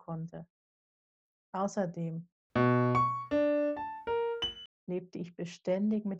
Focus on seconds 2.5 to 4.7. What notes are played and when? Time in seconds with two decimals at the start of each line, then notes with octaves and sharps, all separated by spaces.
2.55 B2
2.95 C#6
3.31 D4
3.77 A5
4.07 A#4
4.42 F#7